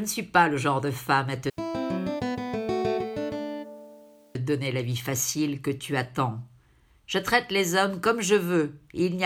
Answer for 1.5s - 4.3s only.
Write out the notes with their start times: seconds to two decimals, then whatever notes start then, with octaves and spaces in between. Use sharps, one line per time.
1.58 E4
1.75 C4
1.90 F#3
2.06 D4
2.22 B3
2.38 B3
2.53 A3
2.69 F#4
2.85 A3
3.00 A3
3.16 D4
3.32 D4